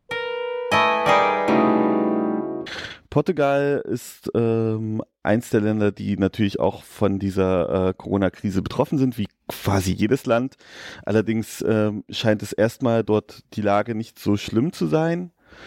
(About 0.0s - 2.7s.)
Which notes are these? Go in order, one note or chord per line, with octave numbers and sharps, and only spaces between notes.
A#4 B4
A3 E4 D#5 E5 G#5
G3 D#4 G#4 A#4 D5
C#3 G3 A3 D#4 E4 F#4 D#5